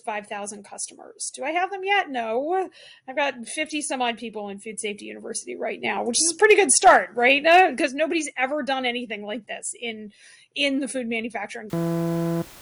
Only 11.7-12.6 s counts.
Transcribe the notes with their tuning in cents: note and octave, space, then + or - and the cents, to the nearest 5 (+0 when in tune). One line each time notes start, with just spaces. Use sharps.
E3 +30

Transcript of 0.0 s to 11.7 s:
5,000 customers. Do I have them yet? No. I've got 50 some odd people in Food Safety University right now, which is a pretty good start, right? Because uh, nobody's ever done anything like this in in the food manufacturing